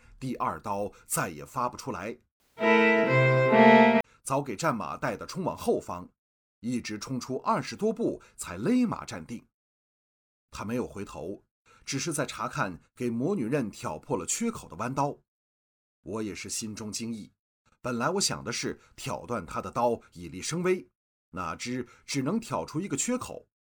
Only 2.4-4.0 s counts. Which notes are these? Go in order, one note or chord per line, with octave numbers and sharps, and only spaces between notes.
A3 E4 A#4
C3 C5
A3 A#3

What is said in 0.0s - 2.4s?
第二刀再也发不出来，